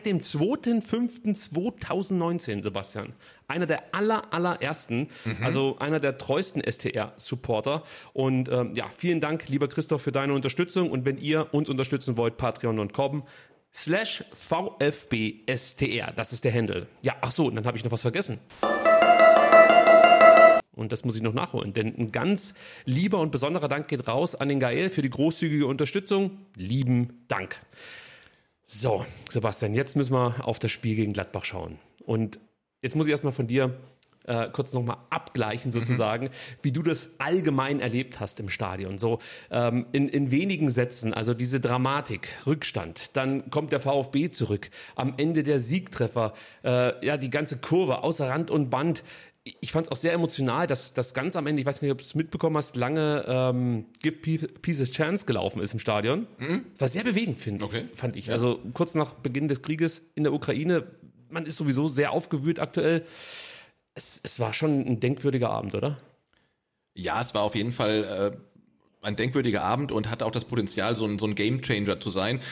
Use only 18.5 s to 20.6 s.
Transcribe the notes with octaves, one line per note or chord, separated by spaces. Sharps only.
D5
E5
F5
E5
D5
E5
F5
E5
F5
E5
E5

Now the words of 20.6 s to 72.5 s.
Und das muss ich noch nachholen. Denn ein ganz lieber und besonderer Dank geht raus an den Gael für die großzügige Unterstützung. Lieben Dank. So, Sebastian, jetzt müssen wir auf das Spiel gegen Gladbach schauen. Und jetzt muss ich erstmal von dir äh, kurz nochmal abgleichen sozusagen, wie du das allgemein erlebt hast im Stadion. So ähm, in, in wenigen Sätzen, also diese Dramatik, Rückstand, dann kommt der VfB zurück, am Ende der Siegtreffer, äh, ja die ganze Kurve außer Rand und Band. Ich fand es auch sehr emotional, dass das ganz am Ende, ich weiß nicht, ob du es mitbekommen hast, lange ähm, Give a Chance gelaufen ist im Stadion. War sehr bewegend, finde Okay. fand ich. Also kurz nach Beginn des Krieges in der Ukraine, man ist sowieso sehr aufgewühlt aktuell. Es, es war schon ein denkwürdiger Abend, oder? Ja, es war auf jeden Fall äh, ein denkwürdiger Abend und hatte auch das Potenzial, so ein, so ein Gamechanger zu sein.